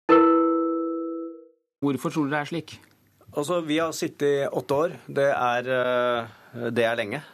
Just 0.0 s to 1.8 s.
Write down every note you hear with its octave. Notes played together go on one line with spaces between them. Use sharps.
E4 A#4 B4 E6